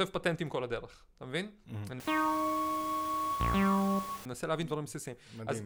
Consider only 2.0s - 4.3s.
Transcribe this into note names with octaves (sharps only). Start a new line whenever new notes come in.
D#4 C#6
A#1
G3